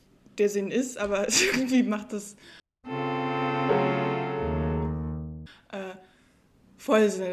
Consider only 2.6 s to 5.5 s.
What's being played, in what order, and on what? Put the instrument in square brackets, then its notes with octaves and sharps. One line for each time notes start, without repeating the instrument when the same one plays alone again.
[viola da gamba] C#3 F4 A4 [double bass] C4
[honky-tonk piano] F#3 A3 G#4
[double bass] D#2